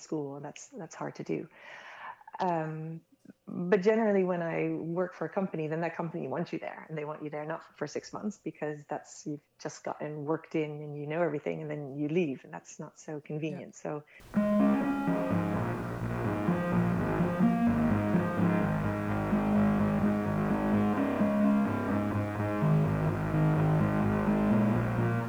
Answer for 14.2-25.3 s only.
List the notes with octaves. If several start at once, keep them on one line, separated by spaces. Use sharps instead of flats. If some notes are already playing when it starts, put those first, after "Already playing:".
G#3
C#4
C#4
F3
G#2
A#1
A#1
A#1
G#2
F3
A#1
G#1
F3
A#3
G#1
G#2
F3
G#2
G#1
G#2
G#1
G#3
G#1
G#2
G#2
G#1
G#3
G#2
C#4
G#3
C#4
G#2
G#2
G#2
G#2
D#3
G#1
G#1
D#3
G#1
G#2
G#1
G#3
A#2
A#1
A#2